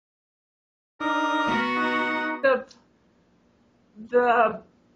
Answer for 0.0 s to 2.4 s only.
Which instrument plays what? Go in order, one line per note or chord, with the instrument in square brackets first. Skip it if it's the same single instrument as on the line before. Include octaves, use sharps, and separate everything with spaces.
[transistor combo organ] D4 D#4 [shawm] A#4
[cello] B3 F#4
[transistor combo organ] D#4 A#5 [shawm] F#5